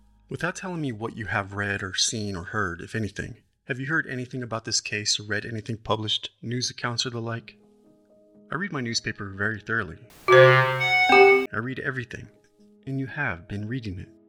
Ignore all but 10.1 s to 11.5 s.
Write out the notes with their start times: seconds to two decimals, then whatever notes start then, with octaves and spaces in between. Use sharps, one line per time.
10.28 C3 F#4 C5
10.79 F#5
11.09 C4 G4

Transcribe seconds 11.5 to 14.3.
I read everything. And you have been reading it.